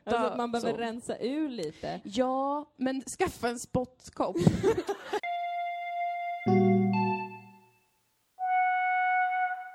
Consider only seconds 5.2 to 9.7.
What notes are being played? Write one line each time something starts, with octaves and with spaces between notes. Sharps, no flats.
F5
A#2 G3 F#4
A5
F#5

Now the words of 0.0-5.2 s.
Alltså att man behöver så. rensa ur lite. Ja, men skaffa en spottkopp.